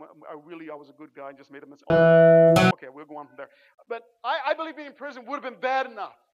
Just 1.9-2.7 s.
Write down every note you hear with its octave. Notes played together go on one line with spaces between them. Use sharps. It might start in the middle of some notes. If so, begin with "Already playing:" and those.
Already playing: E3
F#3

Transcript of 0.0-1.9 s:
I, really, I was a good guy and just made a mistake.